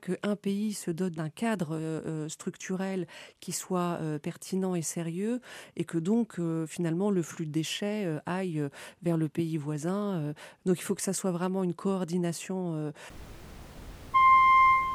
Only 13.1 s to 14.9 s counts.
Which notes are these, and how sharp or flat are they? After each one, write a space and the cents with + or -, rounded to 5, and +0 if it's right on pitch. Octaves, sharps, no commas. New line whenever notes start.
C6 +10